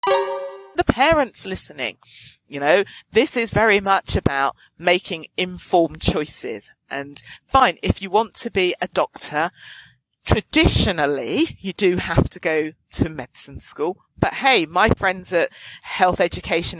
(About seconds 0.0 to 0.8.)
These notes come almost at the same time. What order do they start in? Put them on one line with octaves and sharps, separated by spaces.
B5 G4 C#5 A#5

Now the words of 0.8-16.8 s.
the parents listening, you know, this is very much about making informed choices. And fine, if you want to be a doctor, traditionally you do have to go to medicine school. But hey, my friends at Health Education